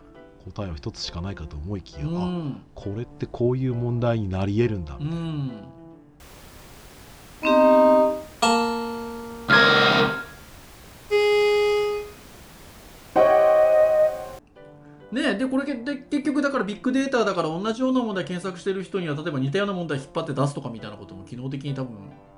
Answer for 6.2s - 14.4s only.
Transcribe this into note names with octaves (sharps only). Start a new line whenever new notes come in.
B3 C4 D#4 G4
A#3 A5
C#2 A#4 F6 G#6
G#4
E4 G4 C5 C#5 D#5 F#5 G5